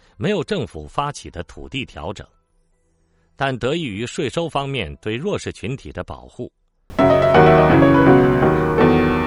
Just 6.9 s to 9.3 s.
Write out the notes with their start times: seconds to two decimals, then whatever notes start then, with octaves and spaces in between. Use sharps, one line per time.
6.99 F#2 C#3 F#3 E5
7.10 D#5
7.22 E5
7.34 D#2 D#3 F#3 F#5
7.46 E5
7.58 D#5
7.70 F#2 C#3 E3
7.82 C#5
7.94 B4
8.06 C#2 B2 F#3
8.42 D#2 D#3 F#3
8.78 E2 D#3 F#3 A4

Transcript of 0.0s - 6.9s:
没有政府发起的土地调整，但得益于税收方面对弱势群体的保护，